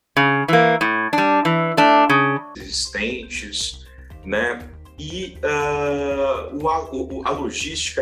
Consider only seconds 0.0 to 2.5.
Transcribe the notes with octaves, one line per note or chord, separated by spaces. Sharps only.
C#3
E3 A#3
A2
D4
G3
E3
A3 D4
C#3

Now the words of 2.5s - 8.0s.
existentes, né, e uh, o, a, a logística